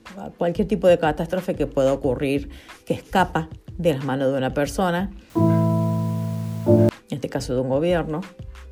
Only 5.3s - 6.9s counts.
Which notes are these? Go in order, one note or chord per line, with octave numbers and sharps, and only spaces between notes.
A2 E3 E4
A2 F3 D4